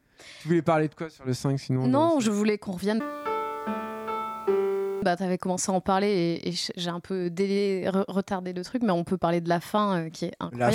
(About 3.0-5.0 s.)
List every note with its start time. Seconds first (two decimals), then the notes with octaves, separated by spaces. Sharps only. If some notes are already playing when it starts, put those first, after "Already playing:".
Already playing: D4
3.26 A4
3.67 A3
4.08 A4
4.47 G3